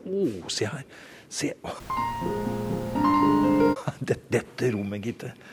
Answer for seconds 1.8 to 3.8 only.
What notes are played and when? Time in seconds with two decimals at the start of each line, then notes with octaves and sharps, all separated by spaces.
1.90 C6
1.97 A#2 A#5
2.21 F3 G#3
2.46 A#2
2.70 F3 G#3
2.95 G2 A#5
3.04 C6
3.14 A#5
3.20 D3 G#3
3.43 G2 C5
3.60 A#4